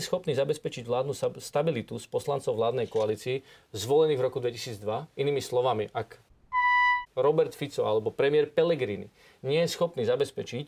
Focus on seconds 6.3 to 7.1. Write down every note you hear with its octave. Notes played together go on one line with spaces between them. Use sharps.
B5